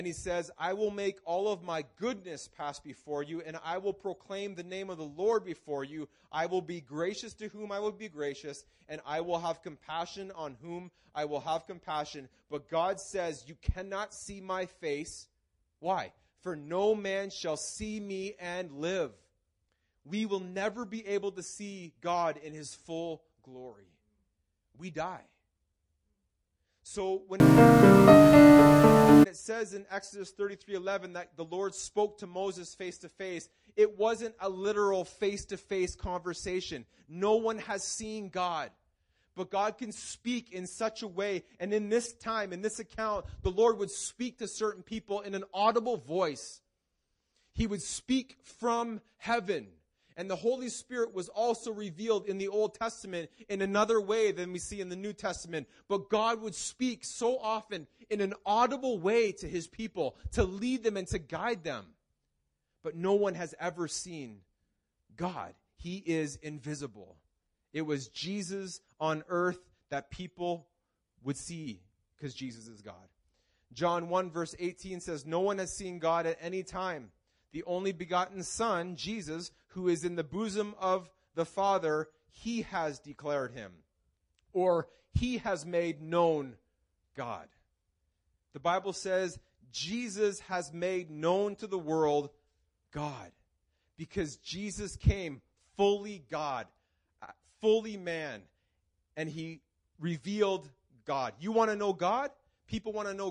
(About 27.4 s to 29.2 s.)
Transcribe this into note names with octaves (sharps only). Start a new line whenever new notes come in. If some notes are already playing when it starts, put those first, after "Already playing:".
Already playing: C3 D#3 G3 A#3
A#3
G3
D3 D#5
D4
D3
A3
D3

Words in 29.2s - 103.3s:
it says in Exodus 33:11 that the Lord spoke to Moses face to face, it wasn't a literal face to face conversation. No one has seen God. But God can speak in such a way, and in this time, in this account, the Lord would speak to certain people in an audible voice. He would speak from heaven. And the Holy Spirit was also revealed in the Old Testament in another way than we see in the New Testament. But God would speak so often in an audible way to his people to lead them and to guide them. But no one has ever seen God. He is invisible. It was Jesus on earth that people would see because Jesus is God. John 1 verse 18 says, No one has seen God at any time. The only begotten Son, Jesus, who is in the bosom of the Father, he has declared him. Or he has made known God. The Bible says Jesus has made known to the world God. Because Jesus came fully God, uh, fully man, and he revealed God. You want to know God? People want to know